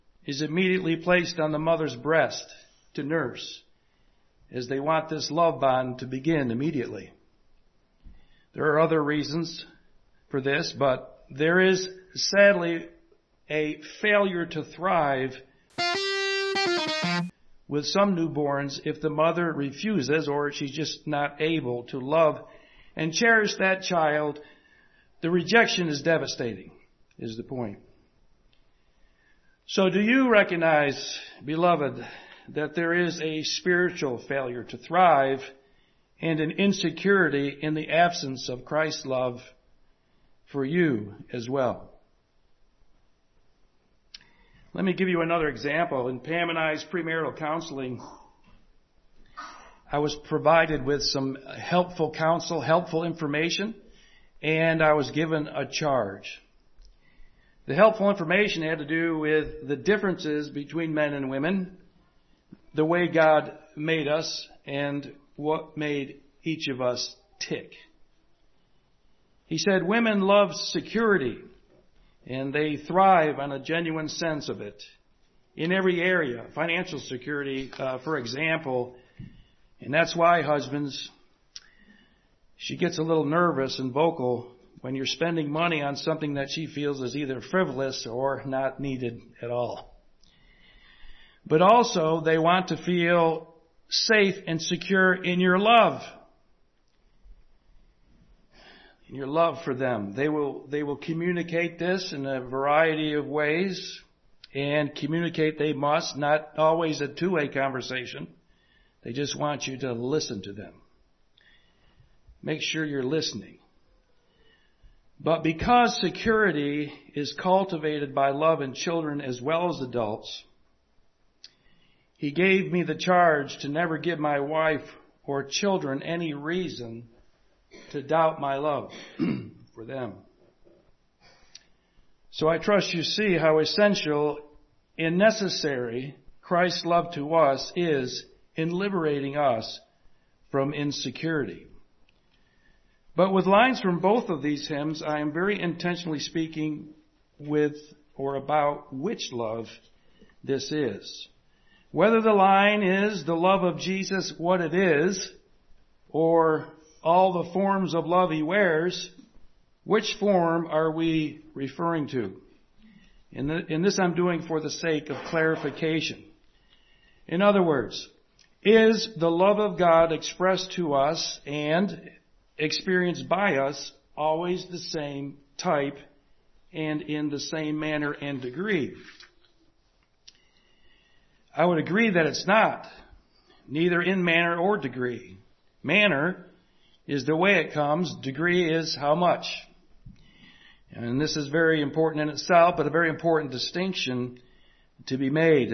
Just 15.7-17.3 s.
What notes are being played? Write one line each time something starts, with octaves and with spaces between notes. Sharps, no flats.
F4
G4
G4
F4
D#4
D#4
F3